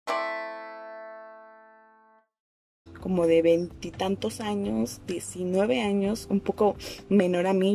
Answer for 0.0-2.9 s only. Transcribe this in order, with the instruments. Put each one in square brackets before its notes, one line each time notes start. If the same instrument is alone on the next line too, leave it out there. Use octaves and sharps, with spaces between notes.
[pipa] A3 C4 E4 D5